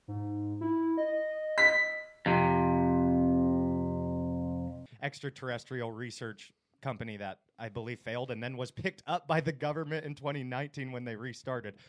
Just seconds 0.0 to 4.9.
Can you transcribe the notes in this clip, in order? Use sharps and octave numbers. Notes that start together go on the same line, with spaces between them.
G#2
E4
D#5
B6
F2 C3